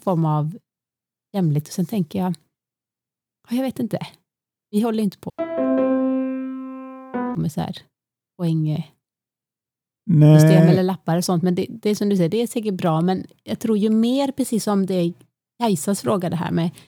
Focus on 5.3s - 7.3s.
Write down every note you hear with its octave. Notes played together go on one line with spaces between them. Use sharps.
E4
C4
C4
B3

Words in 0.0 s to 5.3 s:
form av jämlikt. Och sen tänker jag, ja, jag vet inte. Vi håller inte på